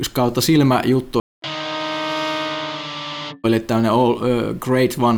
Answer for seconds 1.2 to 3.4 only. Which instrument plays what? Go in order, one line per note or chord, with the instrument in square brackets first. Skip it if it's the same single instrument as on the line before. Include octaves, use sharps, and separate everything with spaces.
[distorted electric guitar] D3 D#3 [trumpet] D#4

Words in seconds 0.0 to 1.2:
kautta silmäjuttu,